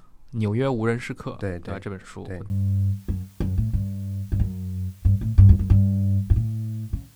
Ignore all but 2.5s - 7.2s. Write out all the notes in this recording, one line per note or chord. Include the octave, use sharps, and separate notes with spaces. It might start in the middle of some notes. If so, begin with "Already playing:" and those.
Already playing: G2
F#2
F#2
A2
G2
G2
F#2
G2
A2
G2
E2
F#2
G2
G2
A2
C#3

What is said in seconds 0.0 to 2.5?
《纽约无人时刻》对对吧？这本书